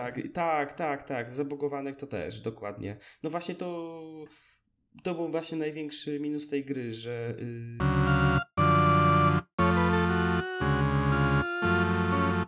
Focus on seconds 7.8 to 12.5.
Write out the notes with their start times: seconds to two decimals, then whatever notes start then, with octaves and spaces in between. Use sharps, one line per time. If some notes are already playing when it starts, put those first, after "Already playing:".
Already playing: D2 C#3 F#3
8.07 F5
8.57 F#2 D3 F3 D5
9.59 F2 F3 A3 C#5
9.76 B4
9.93 A4
10.10 F#4
10.60 D2 C#3 G#3
11.12 F4
11.62 F#2 F3 A3
12.12 C#4